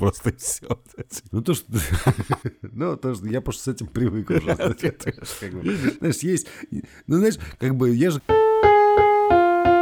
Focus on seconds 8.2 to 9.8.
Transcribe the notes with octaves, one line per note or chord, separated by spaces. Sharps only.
A4
G#4
G#4
F4
F4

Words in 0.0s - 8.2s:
просто и все. Ну, то, что... Ну, то, что я просто с этим привык уже. Знаешь, есть... Ну, знаешь, как бы я же